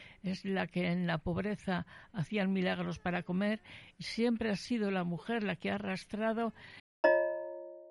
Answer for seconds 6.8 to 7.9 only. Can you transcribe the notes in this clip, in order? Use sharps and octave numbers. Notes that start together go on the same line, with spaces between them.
F4 C#5 D#5 A#5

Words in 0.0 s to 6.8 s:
es la que en la pobreza hacían milagros para comer y siempre ha sido la mujer la que ha arrastrado